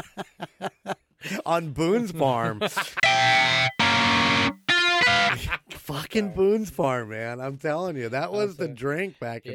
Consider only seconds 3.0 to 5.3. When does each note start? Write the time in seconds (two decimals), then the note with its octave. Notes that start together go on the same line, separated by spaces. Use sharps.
3.04 E5 G5
3.80 A#3 C#4
4.70 F4
5.02 B4 F5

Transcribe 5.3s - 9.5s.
fucking Boone's farm, man! I'm telling you, that was the drink back in.